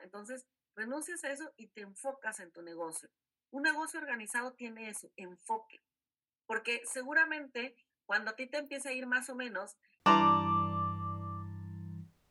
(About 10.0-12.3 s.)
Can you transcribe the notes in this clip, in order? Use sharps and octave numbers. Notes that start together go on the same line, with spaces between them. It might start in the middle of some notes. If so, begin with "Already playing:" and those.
G2 E3 D5 A5 A#5 C6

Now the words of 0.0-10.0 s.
Entonces, renuncias a eso y te enfocas en tu negocio. Un negocio organizado tiene eso, enfoque. Porque seguramente cuando a ti te empieza a ir más o menos,